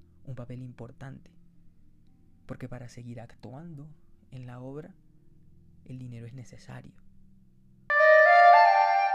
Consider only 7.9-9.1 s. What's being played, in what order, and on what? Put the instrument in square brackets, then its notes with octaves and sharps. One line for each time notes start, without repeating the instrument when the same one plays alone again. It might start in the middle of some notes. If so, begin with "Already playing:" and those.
Already playing: [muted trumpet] D5
[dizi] D#5
F5
A5
G5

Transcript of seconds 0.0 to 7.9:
un papel importante. Porque para seguir actuando en la obra, el dinero es necesario.